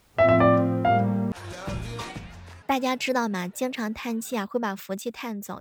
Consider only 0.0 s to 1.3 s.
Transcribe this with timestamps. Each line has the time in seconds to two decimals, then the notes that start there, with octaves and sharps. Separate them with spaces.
0.18 A2 F3 C4 E5
0.29 E5
0.40 D5
0.84 A2 G3 A#3 F5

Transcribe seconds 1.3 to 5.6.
大家知道吗？经常叹气啊，会把福气叹走。